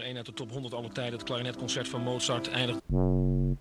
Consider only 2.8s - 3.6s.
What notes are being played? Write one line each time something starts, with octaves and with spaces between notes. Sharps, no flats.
F#1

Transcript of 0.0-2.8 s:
1 uit de top 100 alle tijden, het klarinetconcert van Mozart, eindigt